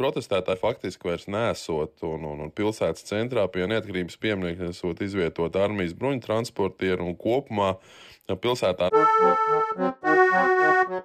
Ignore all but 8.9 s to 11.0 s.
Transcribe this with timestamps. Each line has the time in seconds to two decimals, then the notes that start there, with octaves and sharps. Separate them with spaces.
8.93 D#3 A4
9.21 F#3 C4
9.49 D#3
9.77 F#3 C4
10.04 D#3 F#4
10.32 F#3 C4
10.60 D#3
10.88 F#3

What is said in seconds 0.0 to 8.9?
protestētāji faktiski vairs nesot, un, un, un pilsētas centrā pie neatkarības pieminiekta esot izvietot armijas bruņu transportieru un kopumā pilsētā